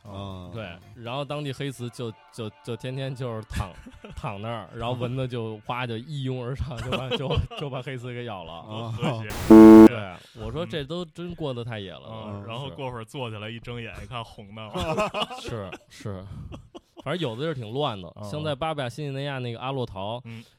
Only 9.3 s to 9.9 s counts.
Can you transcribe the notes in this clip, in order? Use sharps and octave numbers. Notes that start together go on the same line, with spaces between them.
A2